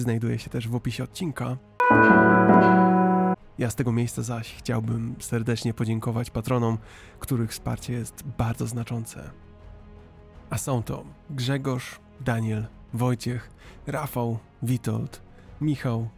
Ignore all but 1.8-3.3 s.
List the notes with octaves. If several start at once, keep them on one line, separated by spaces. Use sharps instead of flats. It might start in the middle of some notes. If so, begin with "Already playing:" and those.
Already playing: B4
A2
F#3
E4
F#3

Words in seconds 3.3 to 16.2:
Ja z tego miejsca zaś chciałbym serdecznie podziękować patronom, których wsparcie jest bardzo znaczące. A są to Grzegorz, Daniel, Wojciech, Rafał, Witold, Michał,